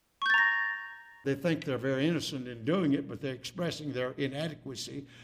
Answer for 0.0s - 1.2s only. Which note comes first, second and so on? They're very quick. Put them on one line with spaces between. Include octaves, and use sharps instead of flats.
C#6 G6 A6 A#5 A#6